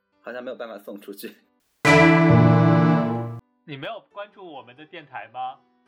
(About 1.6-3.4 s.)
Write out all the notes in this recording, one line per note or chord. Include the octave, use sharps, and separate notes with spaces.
D3 E3 D4 E4 B6 D7
A#2